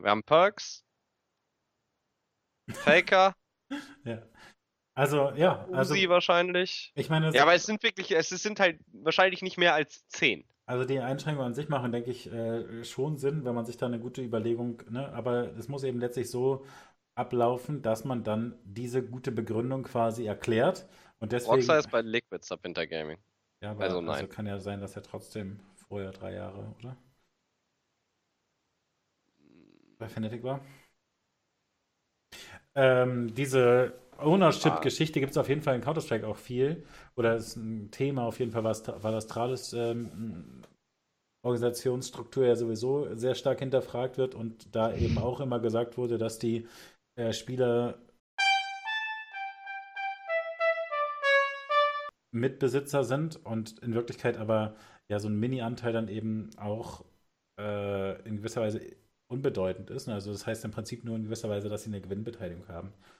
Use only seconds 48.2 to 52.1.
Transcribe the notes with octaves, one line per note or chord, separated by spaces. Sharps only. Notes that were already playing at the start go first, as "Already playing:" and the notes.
G5
A5
G5
G5
G5
E5
E5
D5
C#5
D5